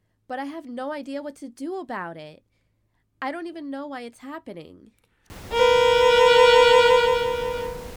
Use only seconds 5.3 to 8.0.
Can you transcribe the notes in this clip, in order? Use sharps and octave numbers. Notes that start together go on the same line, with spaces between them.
A#4 B4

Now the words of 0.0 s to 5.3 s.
But I have no idea what to do about it. I don't even know why it's happening.